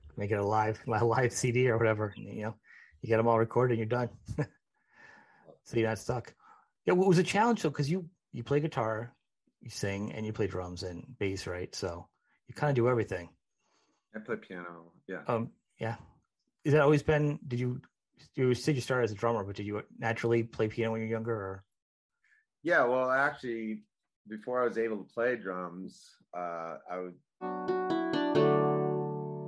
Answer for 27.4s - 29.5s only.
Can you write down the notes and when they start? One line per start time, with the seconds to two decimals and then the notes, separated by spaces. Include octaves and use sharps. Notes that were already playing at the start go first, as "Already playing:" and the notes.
Already playing: F#3 B3 D4 F#4
27.68 F#4
27.90 E4
28.13 D4
28.35 D3 F#3 A3 D4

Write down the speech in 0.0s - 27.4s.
Make it a live, a live CD or whatever. You know, you get them all recorded, and you're done. so you're not stuck. Yeah, it was a challenge though because you you play guitar, you sing and you play drums and bass, right? So you kind of do everything. I play piano. Yeah. Um. Yeah. Is that always been? Did you? You said you started as a drummer, but did you naturally play piano when you were younger? Or? Yeah. Well, actually, before I was able to play drums, uh, I would